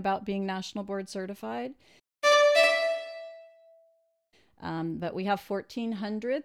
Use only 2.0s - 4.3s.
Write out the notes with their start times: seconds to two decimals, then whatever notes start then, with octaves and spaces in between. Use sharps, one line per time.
2.23 D5
2.55 E5